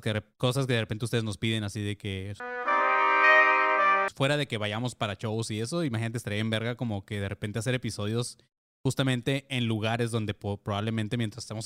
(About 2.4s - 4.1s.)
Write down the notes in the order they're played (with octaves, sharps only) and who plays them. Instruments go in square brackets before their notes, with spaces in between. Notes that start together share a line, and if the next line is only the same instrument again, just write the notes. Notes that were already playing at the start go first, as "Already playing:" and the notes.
Already playing: [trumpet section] B3
C4 D#4 G4 D5
D#5
G3 D5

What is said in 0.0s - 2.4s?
que, de- cosas que de repente ustedes nos piden así de que